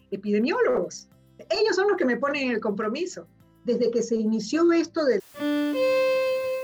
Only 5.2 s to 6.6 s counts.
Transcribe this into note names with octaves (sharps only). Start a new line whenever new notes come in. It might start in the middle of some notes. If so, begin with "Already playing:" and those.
D4
C5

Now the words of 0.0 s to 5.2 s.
epidemiólogos. Ellos son los que me ponen el compromiso. Desde que se inició esto de